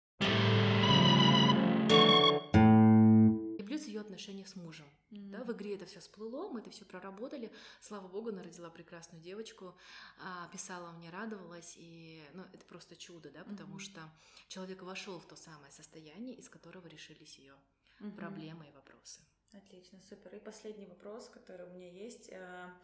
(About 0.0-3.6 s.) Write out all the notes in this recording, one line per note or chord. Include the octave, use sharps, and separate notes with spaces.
A2 C3 G3 A3 D#5
C#3 F3 B5
D3 E3 F#3 C#6
A2